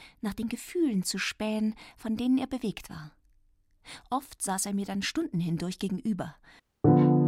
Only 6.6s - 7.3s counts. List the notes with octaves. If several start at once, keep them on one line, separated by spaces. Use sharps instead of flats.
D3 F3 B3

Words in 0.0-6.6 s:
nach den Gefühlen zu spähen, von denen er bewegt war. Oft saß er mir dann Stunden hindurch gegenüber,